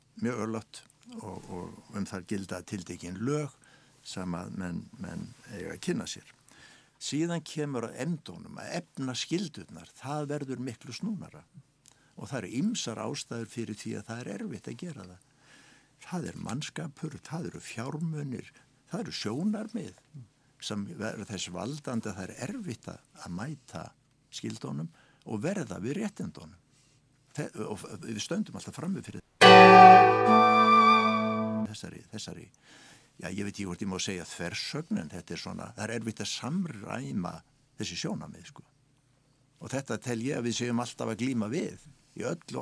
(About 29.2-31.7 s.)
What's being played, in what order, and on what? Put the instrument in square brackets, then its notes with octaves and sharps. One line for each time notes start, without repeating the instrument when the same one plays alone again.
[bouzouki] A2 B4 F#5 [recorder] F#3 [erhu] G4
[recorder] A3 [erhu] D6